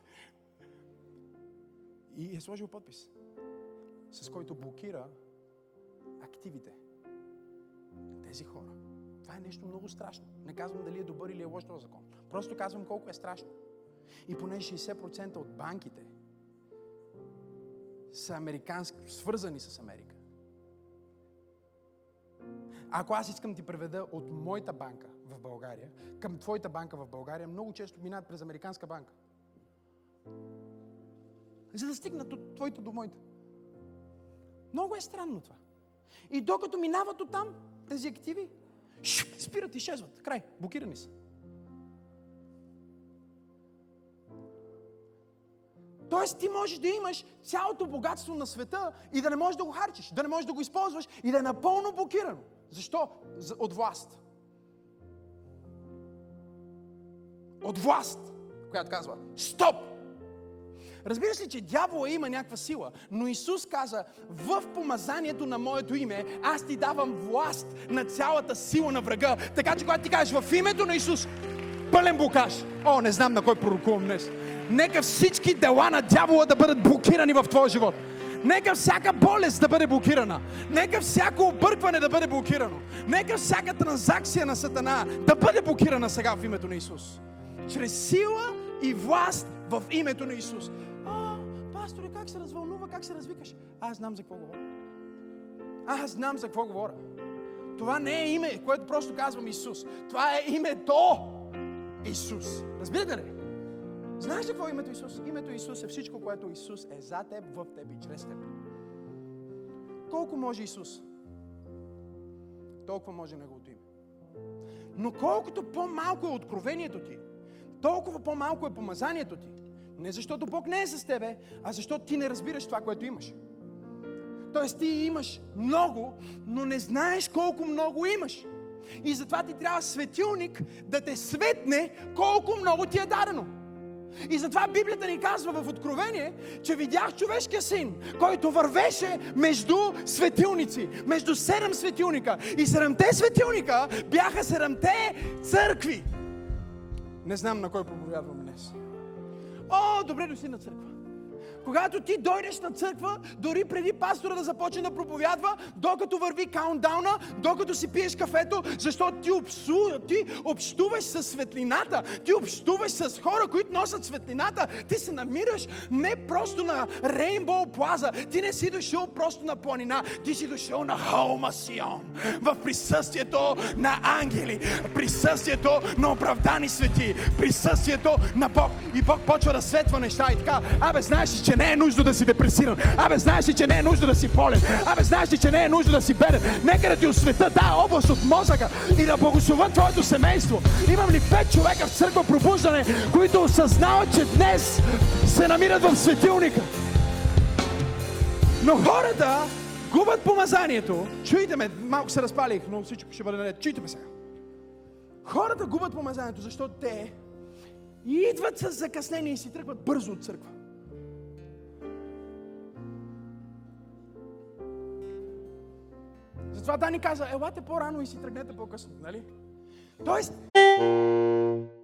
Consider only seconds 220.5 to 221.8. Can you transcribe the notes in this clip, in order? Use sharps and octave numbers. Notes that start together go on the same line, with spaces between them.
G4
A#2